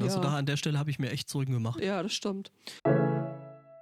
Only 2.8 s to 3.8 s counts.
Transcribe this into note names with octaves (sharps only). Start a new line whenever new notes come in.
C#3 E3 A3 C#4 E5